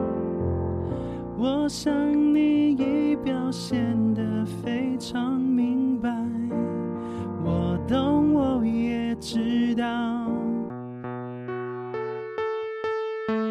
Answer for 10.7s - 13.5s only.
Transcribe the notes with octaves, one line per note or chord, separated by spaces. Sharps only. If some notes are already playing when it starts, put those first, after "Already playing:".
Already playing: B2
B2
F#4
A4
A4
A4
A3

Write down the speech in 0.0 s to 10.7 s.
我想你已表现得非常明白，我懂，我也知道，